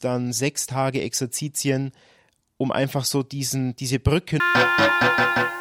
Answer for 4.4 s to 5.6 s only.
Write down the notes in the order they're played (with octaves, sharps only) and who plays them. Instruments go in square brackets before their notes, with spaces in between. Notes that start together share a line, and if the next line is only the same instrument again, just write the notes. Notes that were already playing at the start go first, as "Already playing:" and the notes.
Already playing: [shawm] F4
[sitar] A#2
G#2
A#2
A#2
A#2